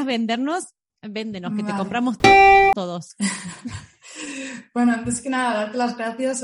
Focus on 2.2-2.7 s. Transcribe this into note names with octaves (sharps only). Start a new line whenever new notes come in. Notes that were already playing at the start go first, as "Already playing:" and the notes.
G4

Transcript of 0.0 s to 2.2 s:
vendernos, véndenos, que te compramos